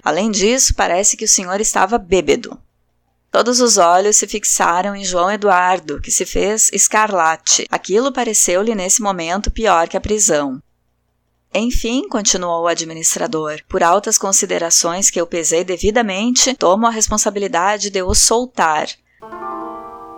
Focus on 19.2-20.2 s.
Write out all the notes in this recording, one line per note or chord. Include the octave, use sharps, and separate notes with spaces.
A3
F4
G4
E4
A#3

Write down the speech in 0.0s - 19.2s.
Além disso, parece que senhor estava bêbado. Todos os olhos se fixaram em João Eduardo, que se fez escarlate. Aquilo pareceu-lhe nesse momento pior que a prisão. Enfim, continuou o administrador, por altas considerações que eu pesei devidamente, tomo a responsabilidade de o soltar.